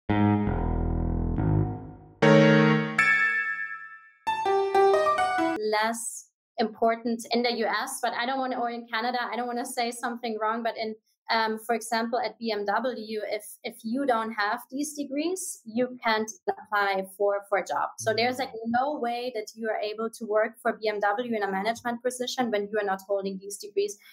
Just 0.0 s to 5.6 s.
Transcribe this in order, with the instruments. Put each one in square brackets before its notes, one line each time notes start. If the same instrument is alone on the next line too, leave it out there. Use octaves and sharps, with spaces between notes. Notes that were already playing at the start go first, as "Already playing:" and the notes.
[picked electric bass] G#2
E1
G#1
[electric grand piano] D#3 A3 A#4 C#5
E6 G#6 A6 C#7 D7 E7
[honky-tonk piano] A5
G4
G4
D#5
D6
F#5
E4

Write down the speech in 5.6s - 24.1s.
less important in the us but i don't want to or in canada i don't want to say something wrong but in um, for example, at BMW, if if you don't have these degrees, you can't apply for for a job. So there's like no way that you are able to work for BMW in a management position when you are not holding these degrees.